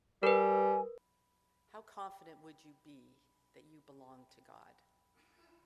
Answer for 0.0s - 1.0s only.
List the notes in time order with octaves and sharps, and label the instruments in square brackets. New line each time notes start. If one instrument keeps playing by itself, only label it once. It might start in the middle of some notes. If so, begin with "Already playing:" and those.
[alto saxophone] G3 [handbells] A#4 B4 [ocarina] G#5